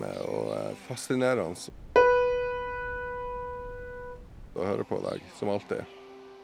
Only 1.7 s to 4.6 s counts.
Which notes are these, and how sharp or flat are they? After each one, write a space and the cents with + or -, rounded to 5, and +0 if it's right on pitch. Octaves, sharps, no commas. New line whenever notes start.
B4 -5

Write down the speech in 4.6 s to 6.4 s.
å høre på deg, som alltid.